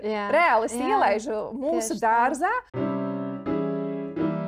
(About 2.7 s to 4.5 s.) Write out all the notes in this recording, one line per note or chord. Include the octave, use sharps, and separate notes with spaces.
C3 G3 C#4 E4
E3 G3 C#4 E4 G#4
E3 G3 A#3 E4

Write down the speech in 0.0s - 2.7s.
Jā. Reāli es Jā. ielaižu mūsu dārzā,